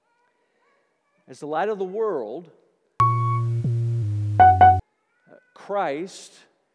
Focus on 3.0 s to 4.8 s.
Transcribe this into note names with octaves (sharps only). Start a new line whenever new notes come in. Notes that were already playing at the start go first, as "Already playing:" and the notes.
Already playing: A#2 C#6
A#2
G#2
F#2 F#5
F#5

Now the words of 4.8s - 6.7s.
uh, Christ